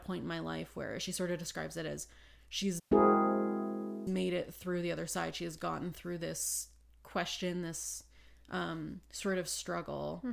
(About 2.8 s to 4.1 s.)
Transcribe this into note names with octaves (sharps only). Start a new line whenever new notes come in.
G#3 C4 E4 F#4 G#4 A#4